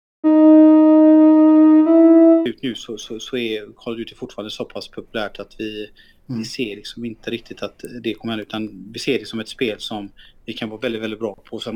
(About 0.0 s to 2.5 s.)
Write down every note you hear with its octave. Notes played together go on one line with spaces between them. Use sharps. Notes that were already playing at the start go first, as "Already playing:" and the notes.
D#4
E4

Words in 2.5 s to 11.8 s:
ut nu så, så, så är Call of Duty fortfarande så pass populärt att vi, mm. vi ser liksom inte riktigt att det kommer hända utan vi ser det som ett spel som vi kan vara väldigt, väldigt bra på. Sen